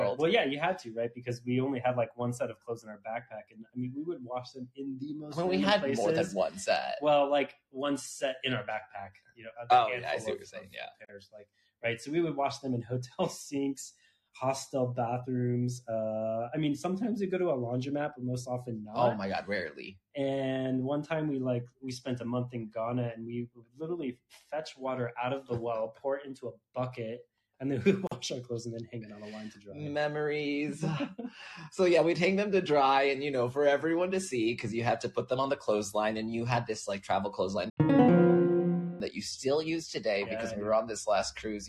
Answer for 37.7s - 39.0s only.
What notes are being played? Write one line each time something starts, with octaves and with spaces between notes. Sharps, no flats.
D#3
C#4
B3
F3